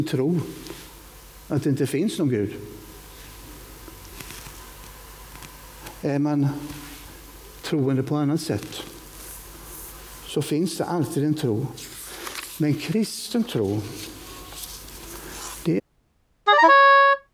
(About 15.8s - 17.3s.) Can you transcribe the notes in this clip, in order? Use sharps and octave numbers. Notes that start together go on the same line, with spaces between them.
G#4
D5
A#5
E4
C#5